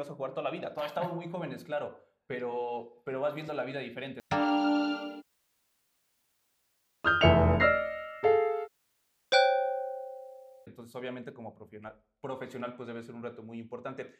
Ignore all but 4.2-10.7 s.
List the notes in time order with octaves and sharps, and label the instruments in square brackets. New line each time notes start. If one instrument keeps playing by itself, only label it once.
[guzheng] G3 A#3 A4 [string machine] D4 F6
[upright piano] D#6 F6 G6
F1 E2 E5 C#7 F7
D5 D#5 E6 F6 A#6 C7
G#4 A4 F5
[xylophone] C5 C#5 G5 F#6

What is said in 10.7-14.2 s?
Entonces, obviamente, como profesional, profesional, pues debe ser un reto muy importante.